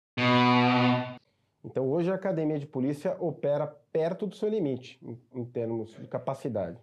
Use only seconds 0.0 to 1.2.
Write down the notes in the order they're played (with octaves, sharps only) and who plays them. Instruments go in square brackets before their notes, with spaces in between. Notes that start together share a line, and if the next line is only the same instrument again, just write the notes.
[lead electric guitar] B2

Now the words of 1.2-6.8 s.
Então hoje a academia de polícia opera perto do seu limite em, em termos de capacidade.